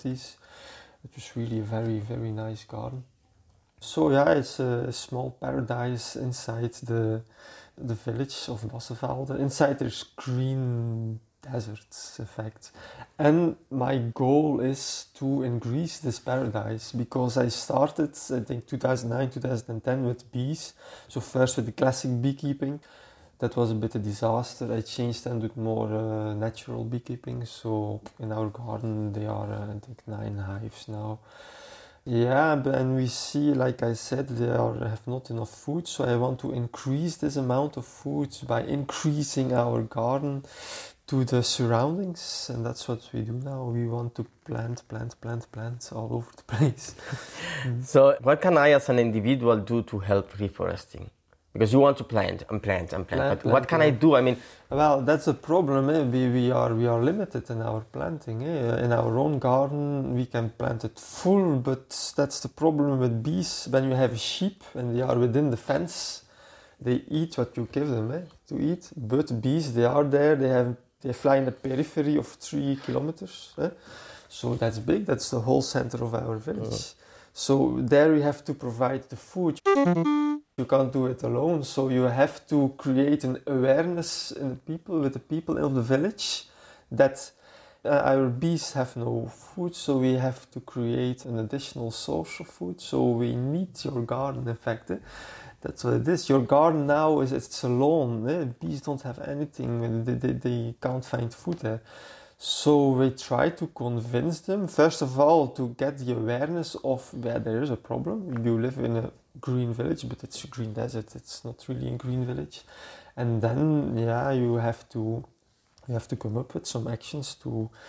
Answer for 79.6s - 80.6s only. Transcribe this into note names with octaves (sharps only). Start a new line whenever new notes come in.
G4
C#4
F3
E3
D4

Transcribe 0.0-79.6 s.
Okay. It was really a very, very nice garden. So yeah, it's a small paradise inside the the village of Bossevelde. Inside there's green deserts effect. And my goal is to increase this paradise because I started, I think 2009, 2010 with bees. So first with the classic beekeeping. That was a bit a disaster. I changed and with more uh, natural beekeeping. So in our garden they are, uh, I think, nine hives now. Yeah, and we see, like I said, they are, have not enough food. So I want to increase this amount of food by increasing our garden to the surroundings, and that's what we do now. We want to plant, plant, plant, plant all over the place. so, what can I, as an individual, do to help reforesting? Because you want to plant and plant and plant. plant but plant, what can plant. I do? I mean, well, that's a problem. Eh? We, we are we are limited in our planting. Eh? In our own garden, we can plant it full, but that's the problem with bees. When you have sheep and they are within the fence, they eat what you give them eh? to eat. But bees, they are there. They have they fly in the periphery of three kilometers. Eh? So that's big. That's the whole center of our village. So there you have to provide the food.